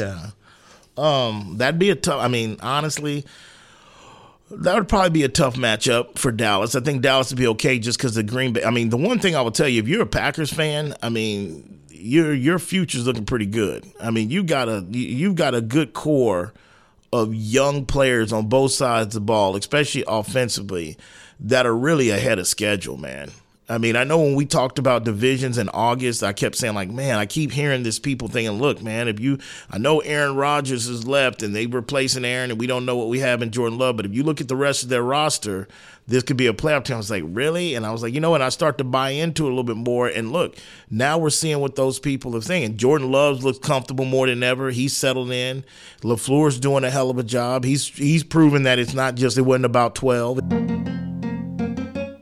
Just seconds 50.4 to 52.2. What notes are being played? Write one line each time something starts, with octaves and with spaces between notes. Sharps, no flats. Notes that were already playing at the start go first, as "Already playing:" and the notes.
Already playing: F2 C3
A#3
A#3
C4
A#3
A#3
C4
C#4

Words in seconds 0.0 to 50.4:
Yeah. Um, that'd be a tough. I mean, honestly, that would probably be a tough matchup for Dallas. I think Dallas would be okay just because the Green Bay. I mean, the one thing I will tell you, if you're a Packers fan, I mean, your your future's looking pretty good. I mean, you got a you- you've got a good core of young players on both sides of the ball, especially offensively, that are really ahead of schedule, man. I mean, I know when we talked about divisions in August, I kept saying like, man, I keep hearing this people thinking, look, man, if you, I know Aaron Rodgers is left and they replacing Aaron, and we don't know what we have in Jordan Love, but if you look at the rest of their roster, this could be a playoff team. I was like, really? And I was like, you know what? I start to buy into it a little bit more. And look, now we're seeing what those people are saying. Jordan Love looks comfortable more than ever. He's settled in. LaFleur's doing a hell of a job. He's he's proven that it's not just it wasn't about twelve.